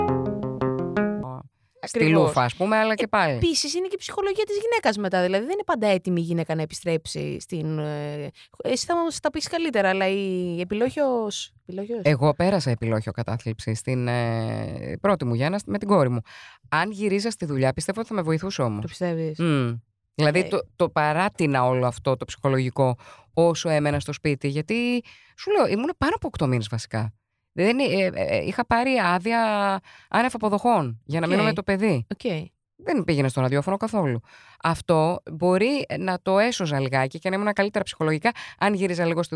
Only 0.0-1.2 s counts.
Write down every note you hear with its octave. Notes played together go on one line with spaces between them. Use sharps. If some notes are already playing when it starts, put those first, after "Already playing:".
Already playing: F2 G#4
C3
G#3
C3
C3
F3
G#3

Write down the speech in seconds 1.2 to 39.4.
στη Ακριβώς. λούφα, ας πούμε, αλλά και πάλι. Επίση είναι και η ψυχολογία της γυναίκας μετά. Δηλαδή δεν είναι πάντα έτοιμη η γυναίκα να επιστρέψει στην. ε, Εσύ θα μας τα πεις καλύτερα, αλλά η επιλόγιο. επιλόγιος. Εγώ πέρασα επιλόχιο κατάθλιψη στην ε, πρώτη μου Γιάννα με την κόρη μου. Αν γύριζα στη δουλειά, πιστεύω ότι θα με βοηθούσε όμως. Το πιστεύεις; Δηλαδή Ε. το, το παρέτεινα όλο αυτό το ψυχολογικό όσο έμενα στο σπίτι. Γιατί σου λέω, ήμουν πάνω από 8 μήνες βασικά. Δεν, ε, ε, ε, είχα πάρει άδεια άνευ αποδοχών για να Οκ. μείνω με το παιδί. Οκ. Δεν πήγαινε στο ραδιόφωνο καθόλου. Αυτό μπορεί να το έσωζα λιγάκι και να ήμουν καλύτερα ψυχολογικά αν γύριζα λίγο στη